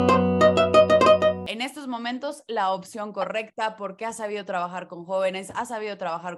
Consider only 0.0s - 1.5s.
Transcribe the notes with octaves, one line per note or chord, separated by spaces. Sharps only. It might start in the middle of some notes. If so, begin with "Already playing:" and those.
Already playing: F#2 F#3 B3
C5
D#5
E5
D#5
D#5
C5
D#5
D#5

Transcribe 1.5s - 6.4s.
en estos momentos la opción correcta porque ha sabido trabajar con jóvenes, ha sabido trabajar